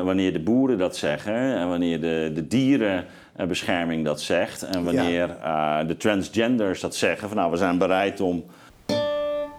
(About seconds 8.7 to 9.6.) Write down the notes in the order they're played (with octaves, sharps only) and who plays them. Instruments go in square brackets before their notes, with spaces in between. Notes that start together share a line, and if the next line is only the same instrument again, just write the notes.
[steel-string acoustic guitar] D4